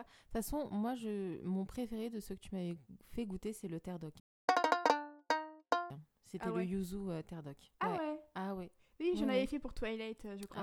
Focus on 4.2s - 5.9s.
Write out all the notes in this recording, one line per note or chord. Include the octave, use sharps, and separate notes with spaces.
F#4
F4
D#4
F4
D#4
D4
D#4
F4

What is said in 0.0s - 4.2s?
De toute façon, moi, je... mon préféré de ceux que tu m'avais fait goûter, c'est le terdoc.